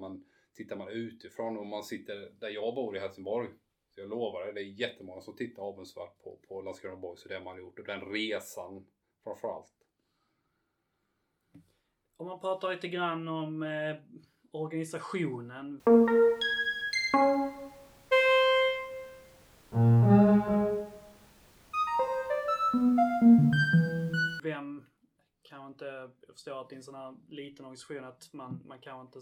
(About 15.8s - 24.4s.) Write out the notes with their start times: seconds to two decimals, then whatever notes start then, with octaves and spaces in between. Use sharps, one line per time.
15.87 A#3
16.08 A#4
16.41 G#6
16.93 C7
17.14 C#4
18.12 C5
19.73 A#2
20.06 G#3
21.73 D#6
21.87 A#5
21.99 C5
22.30 D5
22.48 E6
22.74 B3
22.98 F5
23.22 A#3
23.38 D3
23.53 G6
23.73 E3
24.14 F#6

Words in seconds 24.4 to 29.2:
Vem kan inte, jag förstår att det är en sån här liten organisation att man, man kan inte